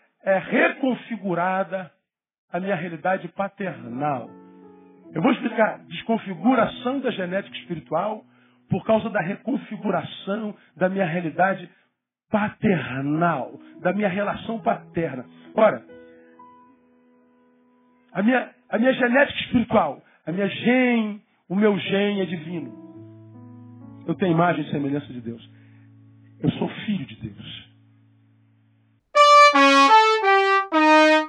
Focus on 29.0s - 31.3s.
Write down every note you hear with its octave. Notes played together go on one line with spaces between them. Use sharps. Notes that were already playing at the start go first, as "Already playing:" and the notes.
D5
C#4
A4
G4
D#4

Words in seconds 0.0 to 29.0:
é reconfigurada a minha realidade paternal. Eu vou explicar. Desconfiguração da genética espiritual por causa da reconfiguração da minha realidade paternal, da minha relação paterna. Ora, a minha, a minha genética espiritual, a minha gen, o meu gen é divino. Eu tenho imagem e semelhança de Deus. Eu sou filho de Deus.